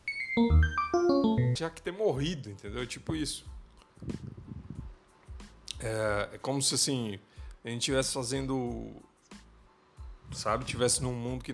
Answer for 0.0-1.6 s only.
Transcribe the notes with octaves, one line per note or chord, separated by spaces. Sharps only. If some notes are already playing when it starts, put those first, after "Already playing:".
C#7
C7
A#3
D#2
G6
D6
F4
C#4
A3
B2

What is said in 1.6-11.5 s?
já que ter morrido, entendeu? Tipo isso. É, é como se assim a gente estivesse fazendo sabe, tivesse num mundo que